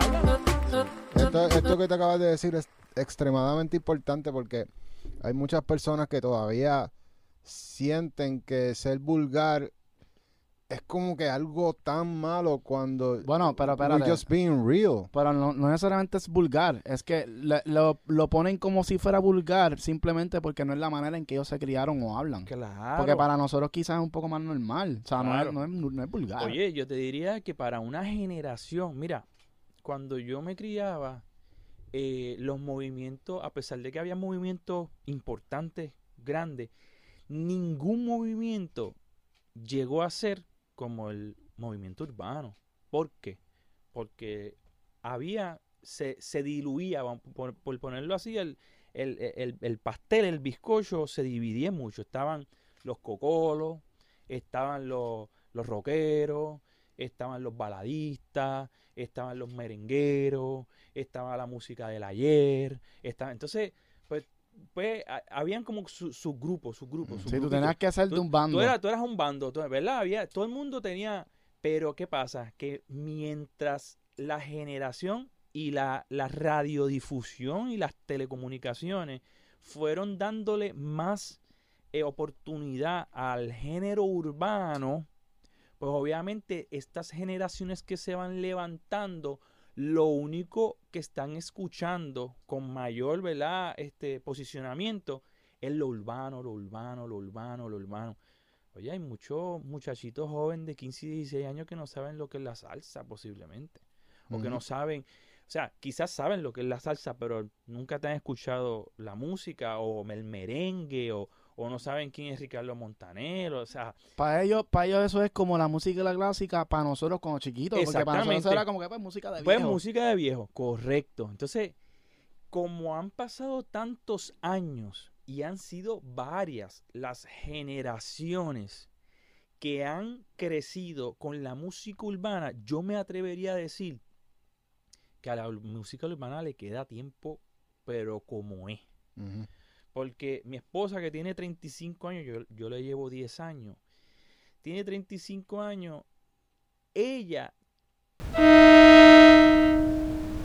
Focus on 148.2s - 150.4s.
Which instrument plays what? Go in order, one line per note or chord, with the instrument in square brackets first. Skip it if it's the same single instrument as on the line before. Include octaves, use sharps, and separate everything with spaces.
[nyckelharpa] D#4 E5